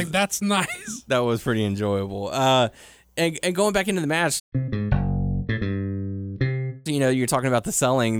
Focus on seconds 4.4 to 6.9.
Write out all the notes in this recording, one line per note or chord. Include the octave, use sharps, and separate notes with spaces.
C3
G#2
F#1
A2
G2
C3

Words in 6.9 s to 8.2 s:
you know, you're talking about the selling.